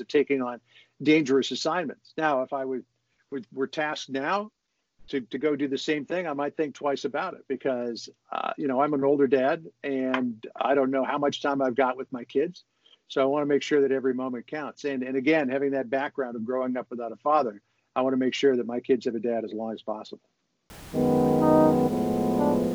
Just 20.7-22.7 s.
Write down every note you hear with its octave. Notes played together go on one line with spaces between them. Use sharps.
F#2 D#3 G#3 B3
D#4
A2 F3 G#3 B3
D4